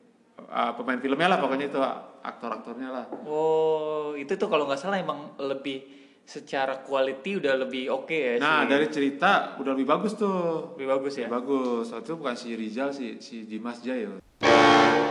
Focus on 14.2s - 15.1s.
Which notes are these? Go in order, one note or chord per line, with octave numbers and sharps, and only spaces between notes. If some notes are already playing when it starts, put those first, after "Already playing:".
D2 A#2 C#5 G5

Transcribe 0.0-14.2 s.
uh, pemain filmnya lah pokoknya itu aktor-aktornya lah Oh, itu tuh kalau nggak salah emang lebih secara quality udah lebih oke ya Nah, si- dari cerita udah lebih bagus tuh. lebih bagus ya Lebih bagus. Itu bukan si Rizal si si Dimas Jai waktu.